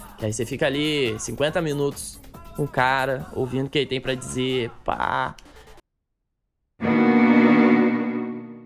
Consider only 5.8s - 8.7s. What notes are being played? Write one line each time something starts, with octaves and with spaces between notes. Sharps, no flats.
B2 D#3 A#3 D4 F#4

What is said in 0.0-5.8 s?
Que aí você fica ali 50 minutos com o cara, ouvindo o que ele tem para dizer, pá.